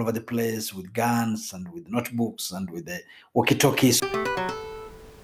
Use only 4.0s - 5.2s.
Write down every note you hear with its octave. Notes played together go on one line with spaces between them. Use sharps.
G4
A3
B4
F#3
A4